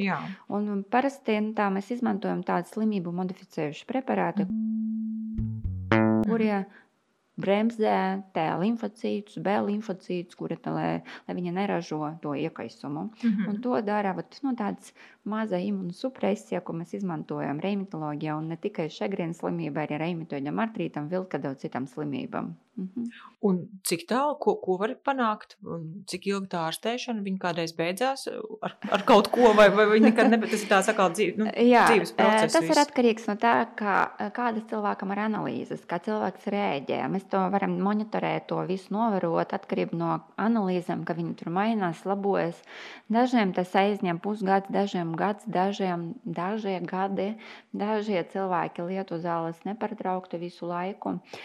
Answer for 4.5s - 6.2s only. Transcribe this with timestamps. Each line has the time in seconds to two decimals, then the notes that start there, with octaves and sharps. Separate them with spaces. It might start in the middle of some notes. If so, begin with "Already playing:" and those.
Already playing: A3
5.38 A2
5.64 F#2
5.91 A2